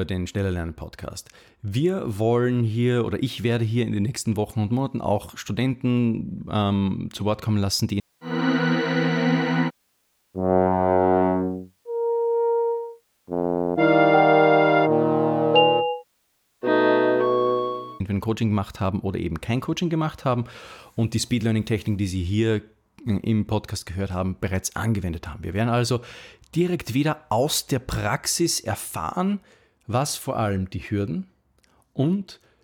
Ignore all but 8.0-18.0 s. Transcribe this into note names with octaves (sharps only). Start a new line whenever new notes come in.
E3 B3 C4 A#4 F#6 B6
F#2
A#4
F2
D#3 G3 E4 F5
A#4 F#5 G5
A#2
B4 G#5 F7
B2 A3 D#4
C#6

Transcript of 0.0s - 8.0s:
den Schneller Lernen Podcast. Wir wollen hier oder ich werde hier in den nächsten Wochen und Monaten auch Studenten ähm, zu Wort kommen lassen, die